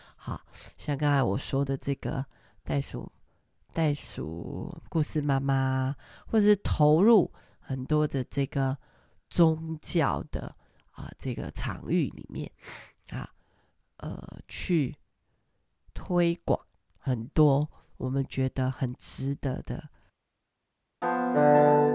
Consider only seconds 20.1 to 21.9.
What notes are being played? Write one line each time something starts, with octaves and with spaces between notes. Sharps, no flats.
F3 B3 C5
D3
B2 A5